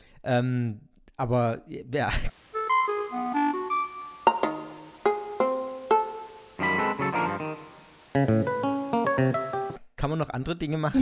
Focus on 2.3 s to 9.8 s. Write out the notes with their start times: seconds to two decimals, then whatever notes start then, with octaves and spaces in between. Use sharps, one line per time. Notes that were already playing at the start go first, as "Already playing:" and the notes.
2.54 A4
2.69 C6
2.87 G#4
3.12 B3
3.34 D4
3.53 F#4
3.70 D6
4.27 A#5
4.43 D#3
5.05 G#4
5.40 C4
5.91 A4
6.59 F#2 D#3 F3 G3 B5
6.78 G#3 C4 A4 B4
6.99 C#3 F#3 A4
7.13 D3 D#3 F3 A#3 D4 A#4
7.25 G2 F3
7.40 D#3
8.15 C#3
8.28 A2
8.47 B4
8.63 C#4
8.93 A#3
9.07 C#5
9.18 C3
9.34 E5
9.53 G4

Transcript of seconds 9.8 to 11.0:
kann man noch andere Dinge machen?